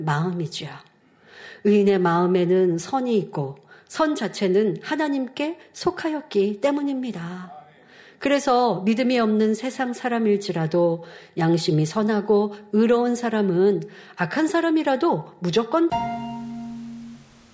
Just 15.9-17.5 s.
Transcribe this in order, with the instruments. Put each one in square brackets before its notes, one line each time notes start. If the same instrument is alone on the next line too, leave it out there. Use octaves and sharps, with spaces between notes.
[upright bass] C#3 A#3 [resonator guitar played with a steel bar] F5 A#5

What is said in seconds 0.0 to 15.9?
마음이지요. 의인의 마음에는 선이 있고 선 자체는 하나님께 속하였기 때문입니다. 그래서 믿음이 없는 세상 사람일지라도 양심이 선하고 의로운 사람은 악한 사람이라도 무조건